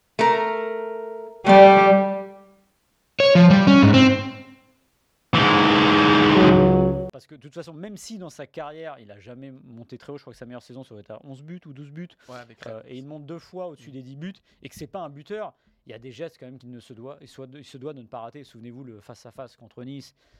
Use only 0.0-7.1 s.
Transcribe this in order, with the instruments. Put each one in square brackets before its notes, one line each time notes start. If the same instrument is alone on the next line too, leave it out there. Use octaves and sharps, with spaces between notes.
[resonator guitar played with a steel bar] A3 A#4
[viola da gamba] G3 [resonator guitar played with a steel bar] A3 D5
[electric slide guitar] C#5
F3
G3
C#4
G#2
C4
[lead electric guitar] G#2 E3
[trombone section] C#2 F#3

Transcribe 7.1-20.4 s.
Parce que de toute façon, même si dans sa carrière, il a jamais monté très haut, je crois que sa meilleure saison, ça doit être à 11 buts ou 12 buts. Ouais, Euh, et il monte deux fois au-dessus des 10 buts et que c'est pas un buteur, il y a des gestes quand même qu'il ne se doit, il, soit- il se doit de ne pas rater. Souvenez-vous le face-à-face contre Nice,